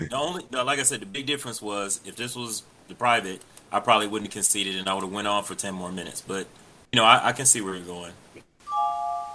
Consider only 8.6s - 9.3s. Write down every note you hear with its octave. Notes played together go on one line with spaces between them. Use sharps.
F5 G#5 D6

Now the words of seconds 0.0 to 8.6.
The only, no, like I said, the big difference was if this was the private, I probably wouldn't have conceded, and I would have went on for ten more minutes. But you know, I, I can see where you're going.